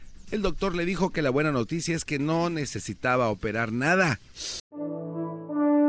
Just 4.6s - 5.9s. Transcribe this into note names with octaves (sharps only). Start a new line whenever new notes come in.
A2 E3 D4
E4
D4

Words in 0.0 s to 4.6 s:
El doctor le dijo que la buena noticia es que no necesitaba operar nada,